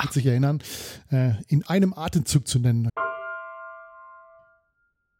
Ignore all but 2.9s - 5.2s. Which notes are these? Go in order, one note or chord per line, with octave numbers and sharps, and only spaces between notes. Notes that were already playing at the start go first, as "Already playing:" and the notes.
E5 C6 D6 F6